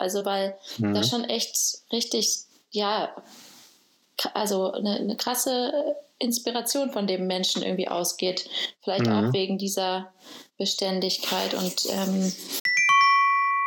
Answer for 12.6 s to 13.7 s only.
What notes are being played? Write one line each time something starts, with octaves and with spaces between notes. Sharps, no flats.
B6
D7
C#6
B6